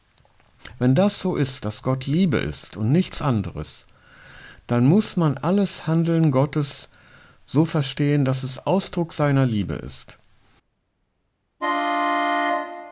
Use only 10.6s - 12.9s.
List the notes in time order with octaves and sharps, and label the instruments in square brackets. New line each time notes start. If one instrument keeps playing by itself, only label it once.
[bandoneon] D4 F4 D#5 C6